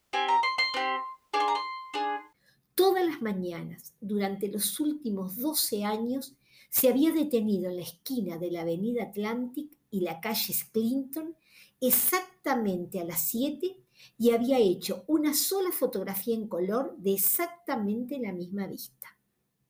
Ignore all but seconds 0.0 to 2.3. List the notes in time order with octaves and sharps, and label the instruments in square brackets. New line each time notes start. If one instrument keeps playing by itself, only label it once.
[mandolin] C4 G4 G#5
A#5
C6
C6
C4 G4
D4 G#4 D6
C6
A#5
C6
D4 G#4